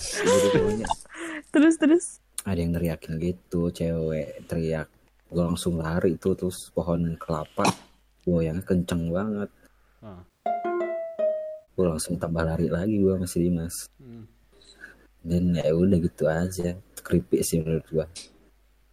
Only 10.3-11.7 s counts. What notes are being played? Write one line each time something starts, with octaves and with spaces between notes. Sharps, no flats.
F5
F4
E5
D#5